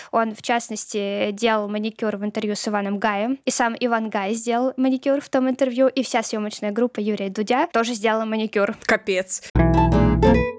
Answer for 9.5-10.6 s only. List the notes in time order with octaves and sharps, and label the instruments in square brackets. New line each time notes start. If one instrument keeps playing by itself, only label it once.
[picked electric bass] B1 E3
[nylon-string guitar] E4 A5
A#2 G#3 D4
A#3 C4 A4
B4